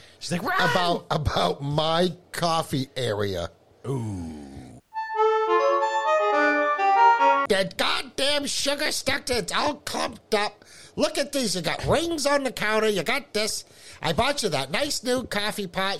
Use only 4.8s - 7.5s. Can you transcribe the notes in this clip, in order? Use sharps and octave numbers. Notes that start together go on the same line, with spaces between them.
A5
A4
F4
C#5
A5
D#5
G#4
D4
D6
G4
A#4
C#4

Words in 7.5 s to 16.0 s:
That goddamn sugar stuck to it's all clumped up. Look at these. You got rings on the counter. You got this. I bought you that nice new coffee pot.